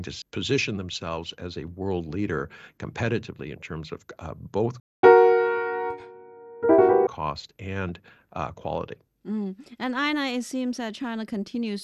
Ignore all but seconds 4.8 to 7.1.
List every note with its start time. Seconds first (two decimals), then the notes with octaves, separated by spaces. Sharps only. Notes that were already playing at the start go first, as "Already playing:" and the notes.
5.03 F#4 A#4
6.63 A#4
6.69 E4 G4
6.78 F#4 A#4
6.89 G4 B4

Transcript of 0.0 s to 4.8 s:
to position themselves as a world leader competitively in terms of uh, both